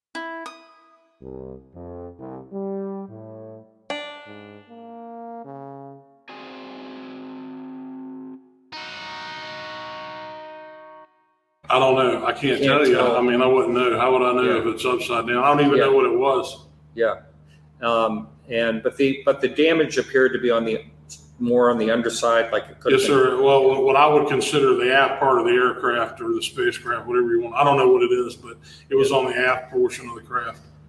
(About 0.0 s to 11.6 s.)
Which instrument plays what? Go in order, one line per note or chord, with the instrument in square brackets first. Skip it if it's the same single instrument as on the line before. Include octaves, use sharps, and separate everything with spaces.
[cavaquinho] E4
D#6
[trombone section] C2
F2
C2
G3
A2
[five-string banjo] D4
[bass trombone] G#2
A#3
C#3
[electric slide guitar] C4 F#4 G#4 C5 D5 G#5
[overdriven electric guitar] D#4 F#4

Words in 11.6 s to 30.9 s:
I don't know. I can't, Can't tell you. tell. I mean, I wouldn't know. How would I know Yeah. if it's upside down? I don't even Yeah. know what it was. Yeah. Um, and but the but the damage appeared to be on the more on the underside, like it could have Yes, been. sir. Well, what I would consider the aft part of the aircraft or the spacecraft, whatever you want. I don't know what it is, but it was on the aft portion of the craft.